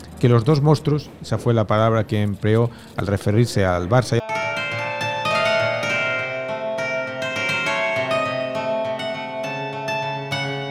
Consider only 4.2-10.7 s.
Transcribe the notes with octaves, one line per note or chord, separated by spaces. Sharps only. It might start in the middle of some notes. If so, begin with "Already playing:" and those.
Already playing: A3
A4
A#4
A#2
C5
A#2
A5
A#2 A5
D#5
A3 F5
F#5
A#2
A#4
C3 C5
C3
A3
C3 A#4
C3
C5
F#3 A#4
C5
A3 C#5
C3
D#5
C3
A3
C3
F#5
A3
C#3 A5
A3
A5
C#3
C#3 F#5